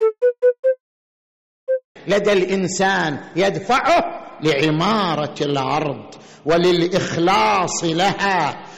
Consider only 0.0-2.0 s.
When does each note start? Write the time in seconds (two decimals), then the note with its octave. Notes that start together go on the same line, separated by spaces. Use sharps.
0.01 A4
0.22 B4
0.42 B4
0.64 C5
1.68 C5